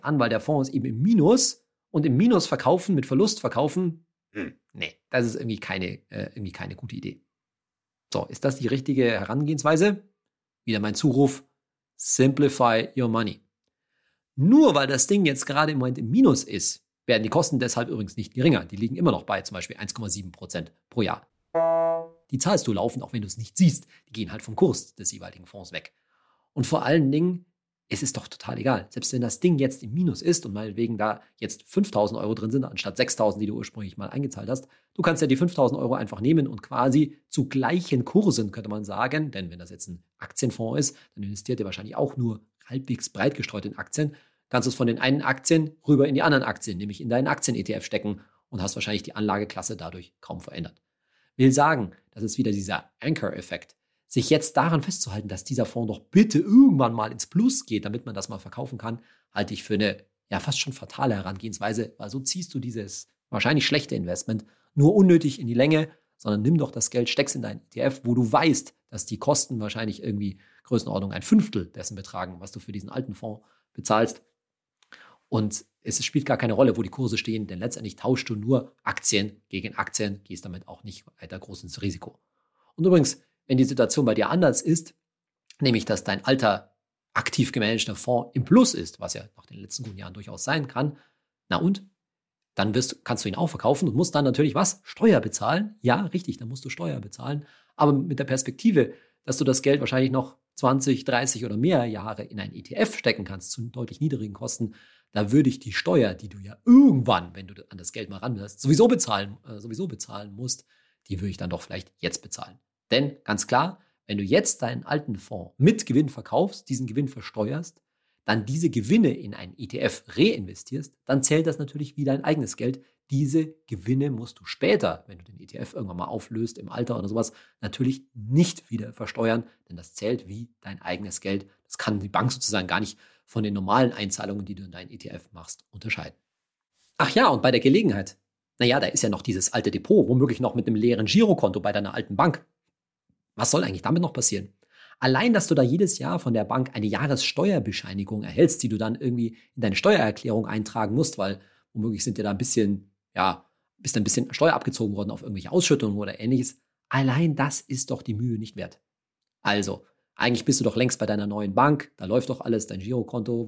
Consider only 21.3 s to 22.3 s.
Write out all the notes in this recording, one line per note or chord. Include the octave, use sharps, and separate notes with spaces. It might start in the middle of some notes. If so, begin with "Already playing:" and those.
E3